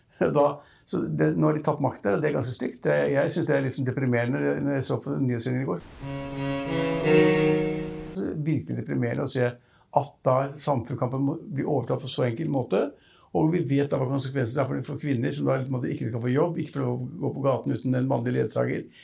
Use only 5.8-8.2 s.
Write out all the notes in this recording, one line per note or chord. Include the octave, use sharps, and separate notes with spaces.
C#3
C#3
C#3 E3
D#3 F#3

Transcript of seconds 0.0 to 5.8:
Da, så det, nå har de tatt makta, og det er ganske stygt. Det, jeg syns det er litt sånn deprimerende når jeg så på nyhetssendingen i går.